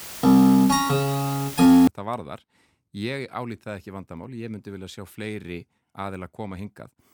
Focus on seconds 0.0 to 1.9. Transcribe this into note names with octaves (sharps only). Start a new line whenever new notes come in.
C2
C#4 A#5
C#3
F2 G#5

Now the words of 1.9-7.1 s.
þetta varðar. Ég álít það ekki vandamál, ég myndi vilja sjá fleiri aðil að koma hingað.